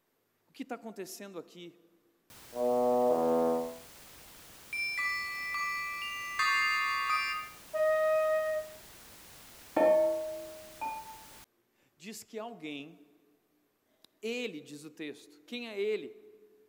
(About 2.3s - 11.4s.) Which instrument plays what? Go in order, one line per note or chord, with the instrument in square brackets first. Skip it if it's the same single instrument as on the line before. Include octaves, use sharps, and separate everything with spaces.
[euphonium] B2
E2
[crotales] D7
D6 B6
D6
F7
C#6 D#6 G6 A6 C7
D#6 D7
[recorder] D#5
[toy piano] E4 B4 D#5 G5 A5 C#6
A5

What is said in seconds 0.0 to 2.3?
Que está acontecendo aqui?